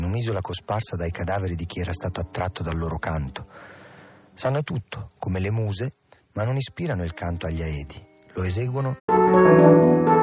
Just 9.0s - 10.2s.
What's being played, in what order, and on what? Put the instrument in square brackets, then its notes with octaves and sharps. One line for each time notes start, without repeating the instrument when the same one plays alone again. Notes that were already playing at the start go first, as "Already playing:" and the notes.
[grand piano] F#3 [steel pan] A4
[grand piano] F#3
[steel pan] C#5
[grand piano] E3
[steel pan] D4
[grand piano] E3
[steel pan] B3
A4